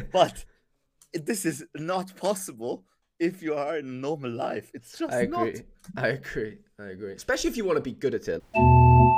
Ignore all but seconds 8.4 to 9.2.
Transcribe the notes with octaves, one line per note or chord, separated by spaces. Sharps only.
E2 B2 A3 A5